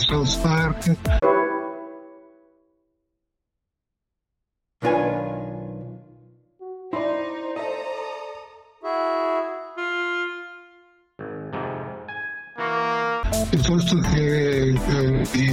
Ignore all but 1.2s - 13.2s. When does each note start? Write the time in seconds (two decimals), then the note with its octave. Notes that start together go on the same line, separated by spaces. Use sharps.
1.22 E4 G4 B4 C#5
4.82 B1 D#3 D4 F4 B4 G#5
6.60 F#4
6.93 D#4 E4 C5 D5 C6
7.56 A4 D#5 E5 A#5 D#6
8.83 E4 F#4 G#4 E5
9.77 F4
11.19 G#1
11.53 F2 G#2 C3
12.09 G#5
12.58 E3 A#3 F#4 F5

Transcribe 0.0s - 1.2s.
South Park